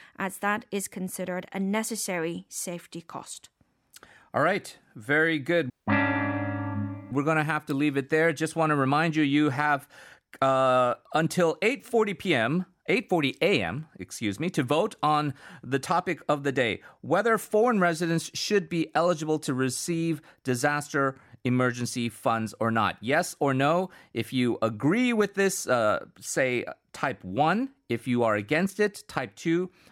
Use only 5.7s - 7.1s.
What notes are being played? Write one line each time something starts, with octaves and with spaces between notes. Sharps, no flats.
G#2 C#4 D4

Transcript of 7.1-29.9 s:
We're going to have to leave it there. Just want to remind you, you have uh, until 8:40 p.m. 8:40 a.m., excuse me, to vote on the topic of the day, whether foreign residents should be eligible to receive disaster emergency funds or not. Yes or no. If you agree with this, uh, say type 1. If you are against it, type 2.